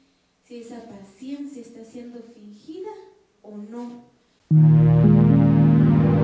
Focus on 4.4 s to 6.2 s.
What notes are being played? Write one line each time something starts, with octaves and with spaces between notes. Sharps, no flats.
A#2 D#3
D#2
G#3
A#2 C#4
D#3
G2
D#2